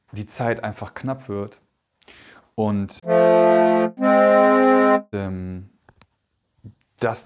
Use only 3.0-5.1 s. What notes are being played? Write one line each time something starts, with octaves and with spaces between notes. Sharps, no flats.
F3 A3
G#3 C4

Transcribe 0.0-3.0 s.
die Zeit einfach knapp wird und